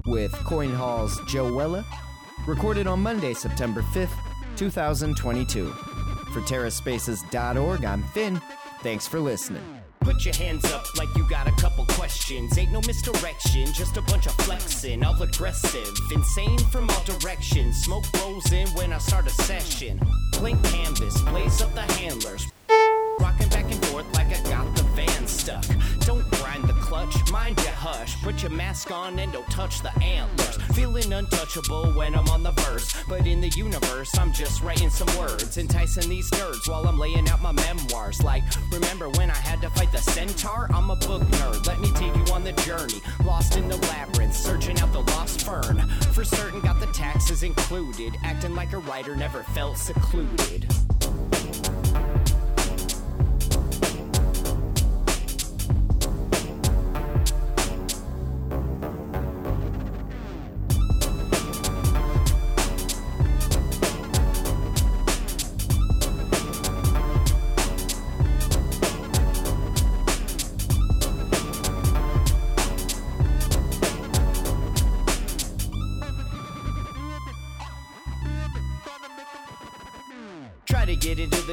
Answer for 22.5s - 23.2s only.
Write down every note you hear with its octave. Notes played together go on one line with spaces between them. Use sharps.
A4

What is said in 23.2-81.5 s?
Rocking back and forth like I got the van stuck. Don't grind the clutch, mind your hush. Put your mask on and don't touch the antlers. Feeling untouchable when I'm on the verse. But in the universe, I'm just writing some words. Enticing these nerds while I'm laying out my memoirs. Like, remember when I had to fight the centaur? I'm a book nerd. Let me take you on the journey. Lost in the labyrinth, searching out the lost fern. For certain, got the taxes included. Acting like a writer never felt secluded.